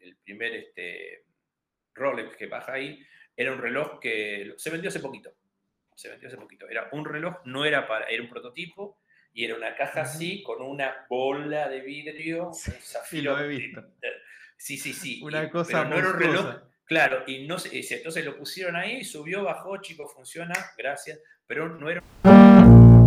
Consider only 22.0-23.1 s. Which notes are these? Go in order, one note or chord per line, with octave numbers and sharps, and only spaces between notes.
G3 A#3
A#1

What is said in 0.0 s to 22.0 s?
el, primer este, Rolex que baja ahí, era un reloj que se vendió hace poquito. Se vendió hace poquito. Era un reloj, no era para, era un prototipo y era una caja así con una bola de vidrio, sí, lo he visto. Sí, sí, sí. Una cosa no era un reloj. Claro, y no entonces lo pusieron ahí, subió, bajó, chico, funciona, gracias, pero no era